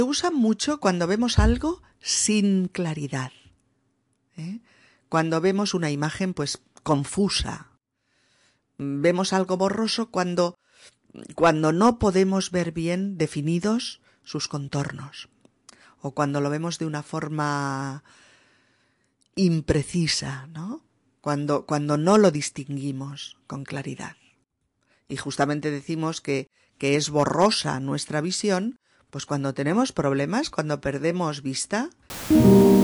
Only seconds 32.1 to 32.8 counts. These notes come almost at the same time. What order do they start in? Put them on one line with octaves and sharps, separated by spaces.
D#4 A#3 B2 G3